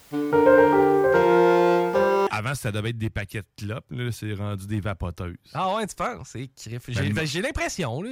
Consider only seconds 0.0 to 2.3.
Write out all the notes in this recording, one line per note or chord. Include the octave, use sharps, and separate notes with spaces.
D3
D3 A#4
C5
A#4
G4
C5
F3 A#4
G3 C5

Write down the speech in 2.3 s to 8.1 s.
Avant, ça devait être des paquets de clopes. Là, c'est rendu des vapoteuses. Ah ouais, tu penses? C'est crif. J'ai Ben, ben, j'ai l'impression, là.